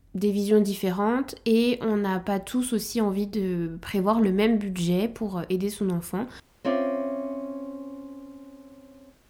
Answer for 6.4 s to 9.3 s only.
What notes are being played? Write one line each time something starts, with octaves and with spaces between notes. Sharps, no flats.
C4 C#4 F4 D5 E5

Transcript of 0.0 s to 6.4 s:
des visions différentes et on n'a pas tous aussi envie de prévoir le même budget pour aider son enfant.